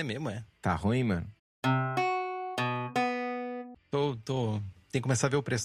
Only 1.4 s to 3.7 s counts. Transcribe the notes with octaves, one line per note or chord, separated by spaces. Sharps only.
C3
F#4
B2
B3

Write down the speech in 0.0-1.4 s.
mesmo, é. Tá ruim, mano.